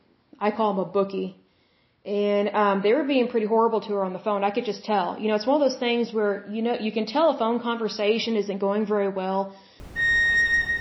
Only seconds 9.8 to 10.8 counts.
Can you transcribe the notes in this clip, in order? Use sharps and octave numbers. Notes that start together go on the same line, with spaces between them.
A#6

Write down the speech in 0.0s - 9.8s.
I call him a bookie, and um, they were being pretty horrible to her on the phone. I could just tell. You know, it's one of those things where you know you can tell a phone conversation isn't going very well